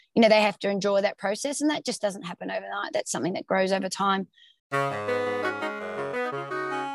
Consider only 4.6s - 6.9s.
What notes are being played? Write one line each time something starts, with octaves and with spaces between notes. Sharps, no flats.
C#3
G#2
B3
G#2
C#4 D#4 F#4
G#3 D#4 F#4
F#2
C#3 F4
B3
D#4
C#3 F4
C#3 D#4 F#4
C#4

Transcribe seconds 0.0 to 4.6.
You know, they have to enjoy that process, and that just doesn't happen overnight. That's something that grows over time.